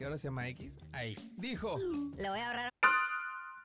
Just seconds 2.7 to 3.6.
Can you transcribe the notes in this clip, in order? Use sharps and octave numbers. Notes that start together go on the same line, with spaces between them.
C6 D#6 F6 F#6 A6 D7